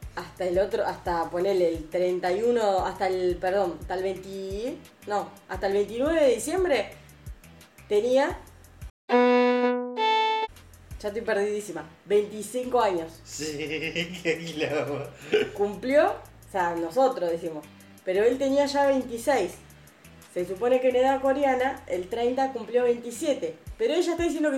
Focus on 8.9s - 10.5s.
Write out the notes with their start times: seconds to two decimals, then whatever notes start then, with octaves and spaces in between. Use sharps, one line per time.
9.10 B3
9.98 A4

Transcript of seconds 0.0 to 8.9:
hasta el otro, hasta ponerle el 31, hasta el, perdón, hasta el 20, no, hasta el 29 de diciembre tenía,